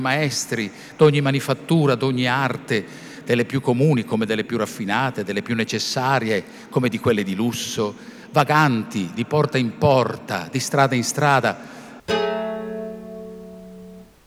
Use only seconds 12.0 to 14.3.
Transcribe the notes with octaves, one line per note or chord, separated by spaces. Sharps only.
F#3 A3 G#4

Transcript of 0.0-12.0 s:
maestri d'ogni manifattura, d'ogni arte, delle più comuni come delle più raffinate, delle più necessarie come di quelle di lusso, vaganti di porta in porta, di strada in strada,